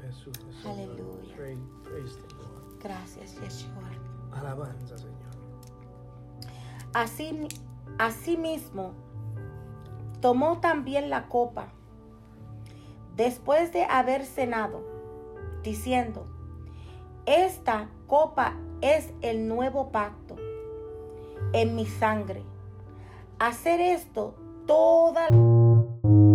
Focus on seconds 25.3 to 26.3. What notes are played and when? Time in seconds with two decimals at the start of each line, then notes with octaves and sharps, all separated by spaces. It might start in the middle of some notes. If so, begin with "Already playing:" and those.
Already playing: A#2
26.04 G#2